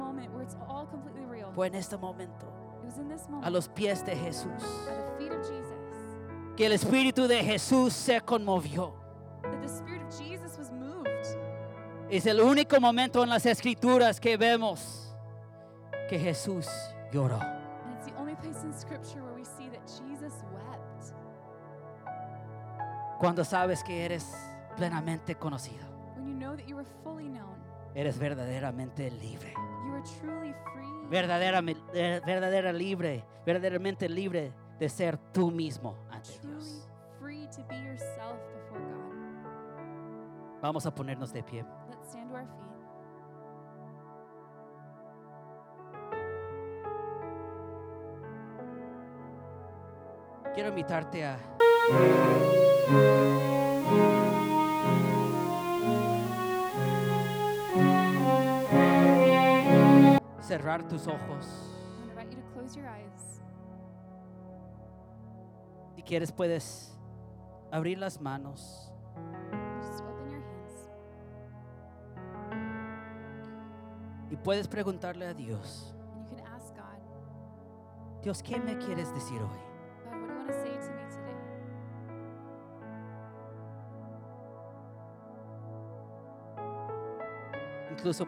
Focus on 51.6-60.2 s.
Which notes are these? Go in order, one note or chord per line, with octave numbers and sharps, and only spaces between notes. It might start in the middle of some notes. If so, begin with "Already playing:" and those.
Already playing: A#4
C3 D#3 F#3 C5
C#5
C#3 G#3 C5
C#4
C3 F3 G#3 D#4
D#4
C3 F3 G#3
F4
A#2 G#3
F#4
C3 F#3 G#4
C#3 F#3 F#4
C4
C#3 F3 G#3 C#4
C4
C#3 F3 G#3 C#4